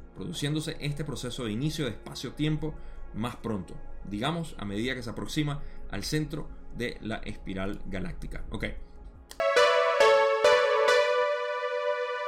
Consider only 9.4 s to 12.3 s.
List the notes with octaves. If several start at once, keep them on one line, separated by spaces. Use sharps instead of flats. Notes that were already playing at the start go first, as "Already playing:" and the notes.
Already playing: C#5 E5
B4 D5
A4 C#5
B4 D5
B4 D5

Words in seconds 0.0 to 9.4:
produciéndose este proceso de inicio de espacio-tiempo más pronto, digamos a medida que se aproxima al centro de la espiral galáctica. Ok.